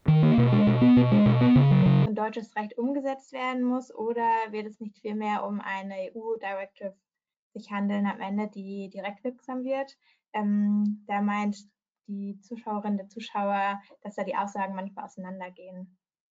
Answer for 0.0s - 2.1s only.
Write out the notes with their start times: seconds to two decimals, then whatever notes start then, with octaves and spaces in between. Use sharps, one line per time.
0.08 D#3
0.23 A#3
0.38 B2
0.52 G#3
0.67 B2
0.81 B3
0.97 B2
1.12 G#3
1.26 B2
1.41 B3
1.56 C#3
1.71 F#3
1.86 C#3